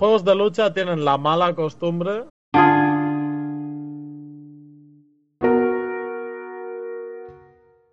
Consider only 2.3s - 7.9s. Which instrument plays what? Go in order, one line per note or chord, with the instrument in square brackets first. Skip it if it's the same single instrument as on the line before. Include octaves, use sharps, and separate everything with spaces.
[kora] D3 F4 G#4
[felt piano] B3 F#4 A#4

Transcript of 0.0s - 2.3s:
juegos de lucha tienen la mala costumbre